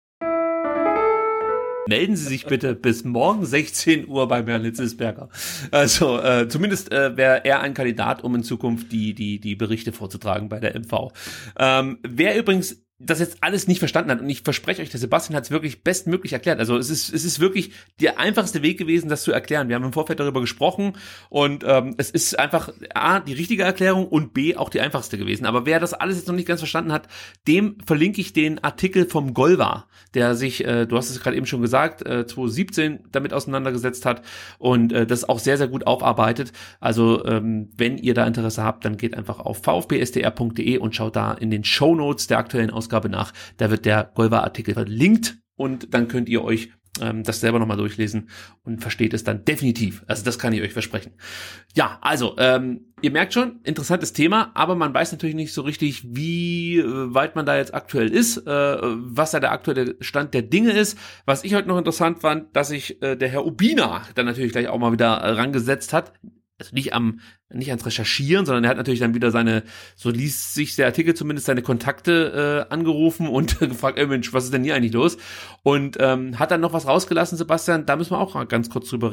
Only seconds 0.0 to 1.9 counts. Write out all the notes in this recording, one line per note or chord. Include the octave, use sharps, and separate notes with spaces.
E4
D4
E4
G#4
A4
A4
B4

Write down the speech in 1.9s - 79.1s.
melden Sie sich bitte bis morgen 16 Uhr bei Herrn Litzelsberger. Also äh, zumindest äh, wäre er ein Kandidat, um in Zukunft die, die, die Berichte vorzutragen bei der MV. Ähm, wer übrigens das jetzt alles nicht verstanden hat. Und ich verspreche euch, der Sebastian hat es wirklich bestmöglich erklärt. Also es ist, es ist wirklich der einfachste Weg gewesen, das zu erklären. Wir haben im Vorfeld darüber gesprochen und ähm, es ist einfach A, die richtige Erklärung und B, auch die einfachste gewesen. Aber wer das alles jetzt noch nicht ganz verstanden hat, dem verlinke ich den Artikel vom Golva, der sich, äh, du hast es gerade eben schon gesagt, äh, 2017 damit auseinandergesetzt hat und äh, das auch sehr, sehr gut aufarbeitet. Also ähm, wenn ihr da Interesse habt, dann geht einfach auf vfbsdr.de und schaut da in den Show Notes der aktuellen Ausgabe Ausgabe nach. Da wird der Golva-Artikel verlinkt und dann könnt ihr euch ähm, das selber nochmal durchlesen und versteht es dann definitiv. Also das kann ich euch versprechen. Ja, also ähm, ihr merkt schon, interessantes Thema, aber man weiß natürlich nicht so richtig, wie äh, weit man da jetzt aktuell ist, äh, was da der aktuelle Stand der Dinge ist. Was ich heute noch interessant fand, dass sich äh, der Herr Ubina dann natürlich gleich auch mal wieder äh, rangesetzt hat also nicht am, nicht ans Recherchieren, sondern er hat natürlich dann wieder seine, so liest sich der Artikel zumindest seine Kontakte äh, angerufen und gefragt, ey Mensch, was ist denn hier eigentlich los? Und ähm, hat dann noch was rausgelassen, Sebastian, da müssen wir auch ganz kurz drüber